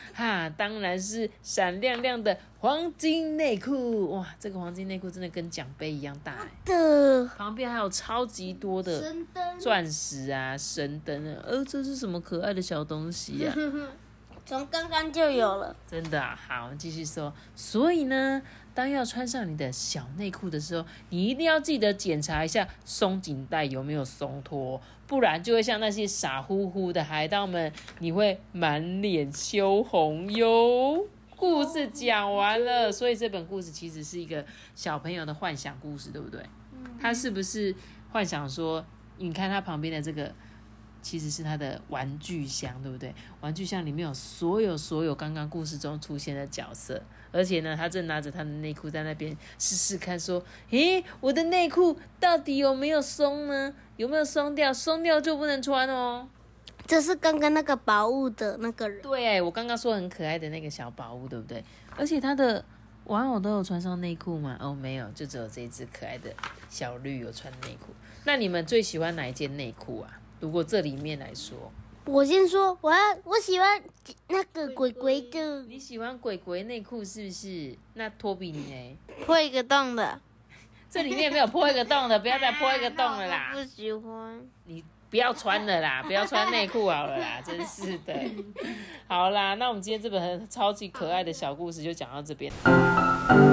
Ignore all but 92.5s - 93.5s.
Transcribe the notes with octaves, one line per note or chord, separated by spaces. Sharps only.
C3 F3 C4 F6
E6
D3 G3 B3 F6